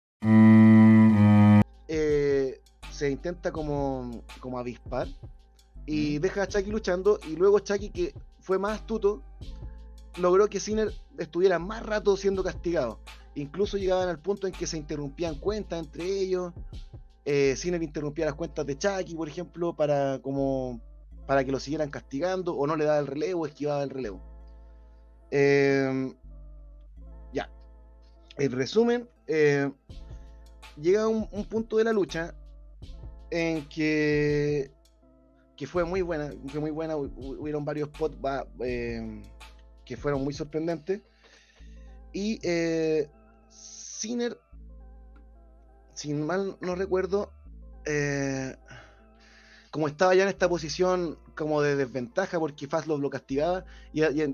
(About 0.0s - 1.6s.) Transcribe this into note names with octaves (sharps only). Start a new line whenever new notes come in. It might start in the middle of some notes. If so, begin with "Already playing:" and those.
A2
G#2